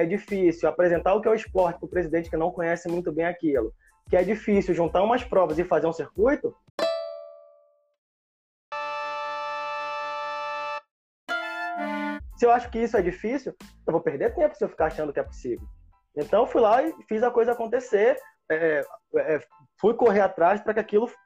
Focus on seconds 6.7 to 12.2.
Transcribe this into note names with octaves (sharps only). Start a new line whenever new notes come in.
D5 E5
D5 A5 E6
E4 F5
A5
G#3 D4